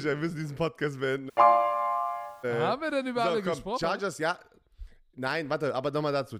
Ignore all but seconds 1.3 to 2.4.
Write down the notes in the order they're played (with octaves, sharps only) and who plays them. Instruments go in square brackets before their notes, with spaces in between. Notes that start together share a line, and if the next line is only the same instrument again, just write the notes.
[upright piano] D5 F5 G#5 C6 D6